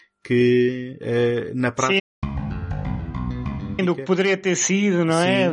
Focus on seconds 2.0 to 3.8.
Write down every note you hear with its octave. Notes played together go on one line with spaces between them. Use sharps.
C#2
G#1
F2
G1
B1
E2
B1
B2
C#2
G2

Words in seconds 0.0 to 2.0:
Que uh, na prática...